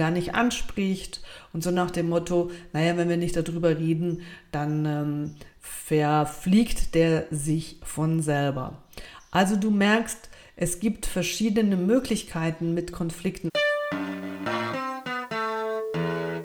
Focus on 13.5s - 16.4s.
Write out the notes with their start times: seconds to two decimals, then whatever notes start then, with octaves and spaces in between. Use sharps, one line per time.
13.55 D5
13.92 F#2
14.46 A2
14.73 C4
15.06 B3
15.31 A3
15.94 E2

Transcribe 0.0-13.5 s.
gar nicht anspricht und so nach dem Motto, naja, wenn wir nicht darüber reden, dann ähm, verfliegt der sich von selber. Also du merkst, es gibt verschiedene Möglichkeiten, mit Konflikten